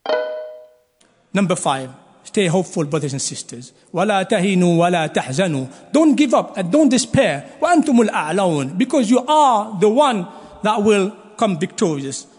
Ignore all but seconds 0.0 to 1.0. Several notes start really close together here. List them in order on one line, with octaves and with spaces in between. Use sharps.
G5 D#5 B4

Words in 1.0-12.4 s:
Number five, stay hopeful, brothers and sisters. وَلَا تَهِنُوا وَلَا تَحْزَنُوا Don't give up and don't despair. وَأَنْتُمُ الْأَعْلَوْنَ Because you are the one that will come victorious.